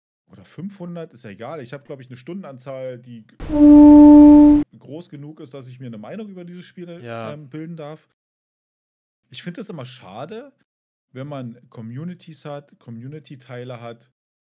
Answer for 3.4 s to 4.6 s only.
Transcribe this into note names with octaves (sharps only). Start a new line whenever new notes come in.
D4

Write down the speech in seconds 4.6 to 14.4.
groß genug ist, dass ich mir eine Meinung über dieses Spiel ja. ähm, bilden darf. Ich finde es immer schade, wenn man Communities hat, Community-Teile hat,